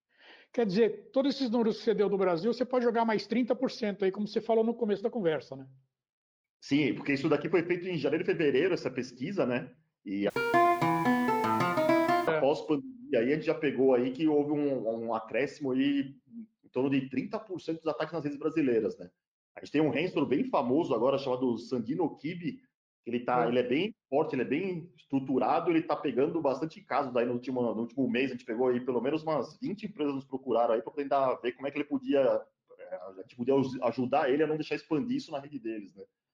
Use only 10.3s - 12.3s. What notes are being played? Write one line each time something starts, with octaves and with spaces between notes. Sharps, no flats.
A#4
F4
E3
B3
A4
A2
F3
D#4
E4
F4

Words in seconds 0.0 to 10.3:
Quer dizer, todos esses números que você deu do Brasil, você pode jogar mais 30% aí, como você falou no começo da conversa, né? Sim, porque isso daqui foi feito em janeiro e fevereiro, essa pesquisa, né? E é.